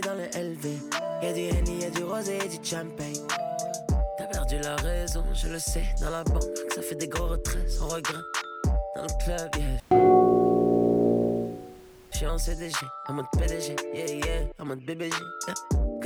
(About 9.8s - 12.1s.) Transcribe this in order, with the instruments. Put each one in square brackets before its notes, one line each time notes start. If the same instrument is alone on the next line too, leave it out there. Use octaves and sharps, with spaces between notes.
[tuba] A#1 [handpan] F#4 [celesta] F#5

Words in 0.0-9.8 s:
dans le LV. Y'a du Henny, y'a du rosé et du champagne. T'as perdu la raison, je le sais. Dans la banque, ça fait des gros retraits sans regret. Dans le club, yeah,